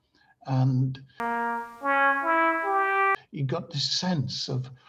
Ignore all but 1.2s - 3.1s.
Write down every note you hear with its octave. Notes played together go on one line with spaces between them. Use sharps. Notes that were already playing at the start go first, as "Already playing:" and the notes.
Already playing: A#3
C#4
E4
G4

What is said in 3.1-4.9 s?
you got this sense of